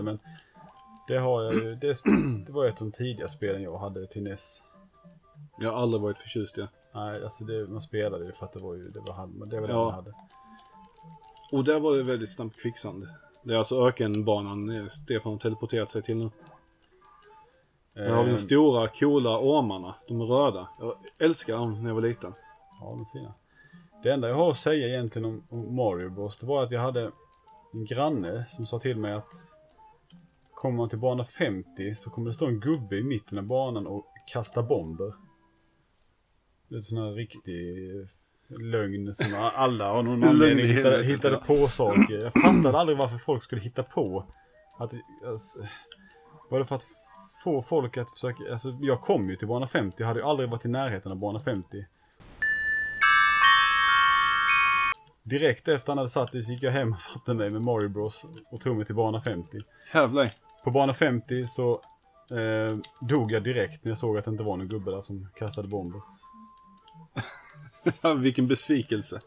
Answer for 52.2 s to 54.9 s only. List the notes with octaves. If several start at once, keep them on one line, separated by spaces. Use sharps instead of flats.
A6
D6 E6 G6 G#6 C#7
C#6 G6 A#6 G7
F6
C#7 D#7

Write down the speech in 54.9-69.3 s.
Direkt efter han hade satt det så gick jag hem och satte mig med Mario Bros och tog mig till bana 50. Jävlar. På bana 50 så eh, dog jag direkt när jag såg att det inte var någon gubbe där som kastade bomber. Vilken besvikelse.